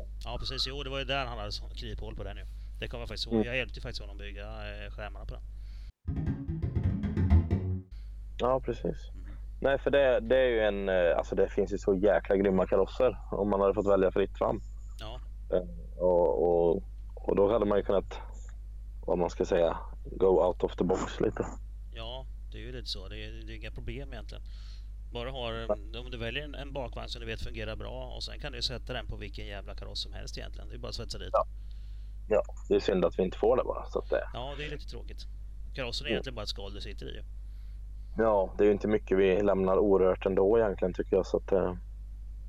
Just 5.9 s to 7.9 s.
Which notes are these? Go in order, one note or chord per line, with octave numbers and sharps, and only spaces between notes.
C#3
D#3
C#3
E3
A#2
A#2
F#2
G#2
E2
F#2
E2
F#2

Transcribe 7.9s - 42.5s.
Ja, precis. Mm. Nej, för det, det är ju en... Eh, alltså det finns ju så jäkla grymma karosser om man hade fått välja fritt fram. Ja. Eh, och, och, och då hade man ju kunnat, vad man ska säga, go out of the box lite. Ja, det är ju lite så. Det är, det är inga problem egentligen. Bara har, om du väljer en, en bakvagn som du vet fungerar bra och sen kan du sätta den på vilken jävla kaross som helst egentligen. Det är bara att svetsa dit. Ja. Ja, det är synd att vi inte får det bara. Så att det... Ja, det är lite tråkigt. Karossen är mm. egentligen bara ett skal du sitter i. Ja, det är ju inte mycket vi lämnar orört ändå egentligen tycker jag. Så att, eh,